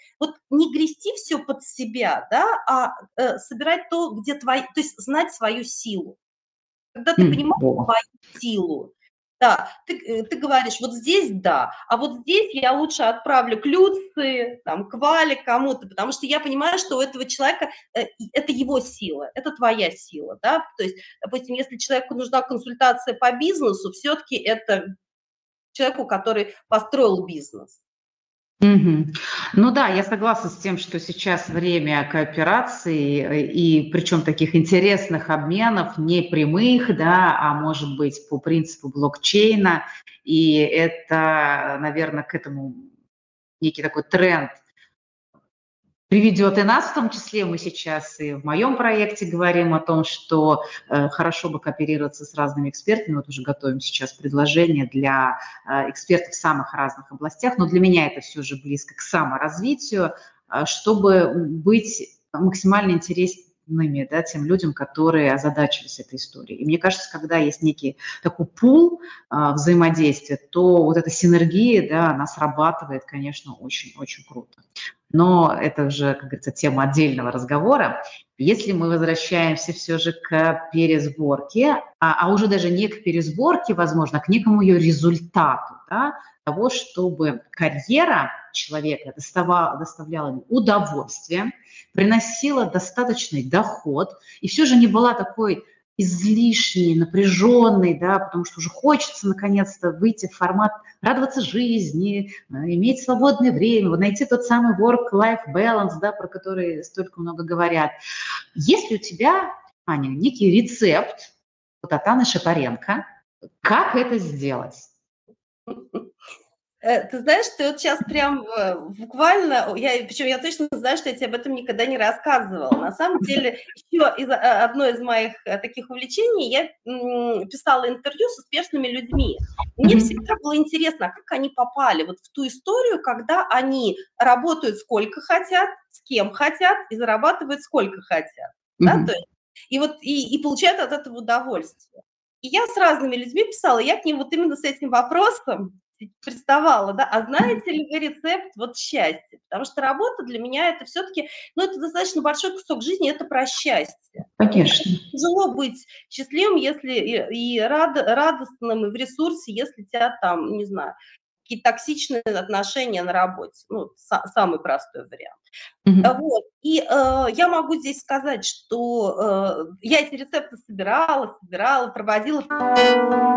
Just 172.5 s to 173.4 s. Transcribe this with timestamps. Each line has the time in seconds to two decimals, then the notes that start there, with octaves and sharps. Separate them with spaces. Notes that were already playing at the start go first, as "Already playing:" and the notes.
Already playing: D4
172.60 B3
172.76 A#3 B4
173.11 B3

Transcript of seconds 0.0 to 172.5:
Вот не грести все под себя, да, а э, собирать то, где твои, то есть знать свою силу. Когда ты понимаешь свою силу, да, ты, э, ты говоришь, вот здесь да, а вот здесь я лучше отправлю к Люции, там, к Вале, кому-то, потому что я понимаю, что у этого человека э, это его сила, это твоя сила, да, то есть, допустим, если человеку нужна консультация по бизнесу, все-таки это человеку, который построил бизнес. Угу. Ну да, я согласна с тем, что сейчас время кооперации, и причем таких интересных обменов, не прямых, да, а может быть по принципу блокчейна, и это, наверное, к этому некий такой тренд приведет и нас в том числе. Мы сейчас и в моем проекте говорим о том, что э, хорошо бы кооперироваться с разными экспертами. Вот уже готовим сейчас предложение для э, экспертов в самых разных областях, но для меня это все же близко к саморазвитию, э, чтобы быть максимально интереснее нами, да, тем людям, которые озадачились этой историей. И мне кажется, когда есть некий такой пул а, взаимодействия, то вот эта синергия, да, она срабатывает, конечно, очень-очень круто. Но это уже, как говорится, тема отдельного разговора. Если мы возвращаемся все же к пересборке, а, а уже даже не к пересборке, возможно, а к некому ее результату, да, того, чтобы карьера человека доставала, доставляла ему удовольствие, приносила достаточный доход и все же не была такой излишней, напряженной, да, потому что уже хочется наконец-то выйти в формат радоваться жизни, э, иметь свободное время, вот найти тот самый work-life balance, да, про который столько много говорят. Если у тебя, Аня, некий рецепт вот от Анны Шапаренко, как это сделать? Э, ты знаешь, ты вот сейчас прям э, буквально, я, причем я точно знаю, что я тебе об этом никогда не рассказывала. На самом деле, еще из, э, одно из моих таких увлечений, я писала интервью с успешными людьми. Мне всегда было интересно, а как они попали вот в ту историю, когда они работают сколько хотят, с кем хотят и зарабатывают сколько хотят. Да? То есть, и вот и, и получают от этого удовольствие. И я с разными людьми писала, я к ним вот именно с этим вопросом приставала, да, а знаете ли вы рецепт вот счастья? Потому что работа для меня это все-таки, ну, это достаточно большой кусок жизни, это про счастье. Конечно. Тяжело быть счастливым, если и, и рад, радостным, и в ресурсе, если тебя там, не знаю, какие-то токсичные отношения на работе. Ну, самый простой вариант. Mm-hmm. Вот. И э, я могу здесь сказать, что э, я эти рецепты собирала, собирала, проводила в